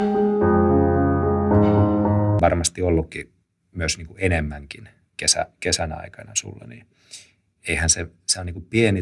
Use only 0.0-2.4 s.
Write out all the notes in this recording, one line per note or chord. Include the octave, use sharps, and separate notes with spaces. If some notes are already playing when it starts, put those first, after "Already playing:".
Already playing: G#3 G5
G#3
F2
C#3
C#3
G#3
G#2
G#2
G#2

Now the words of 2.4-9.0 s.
varmasti ollutkin myös niin kuin enemmänkin kesä, kesän aikana sulla, niin eihän se, se on niin kuin pieni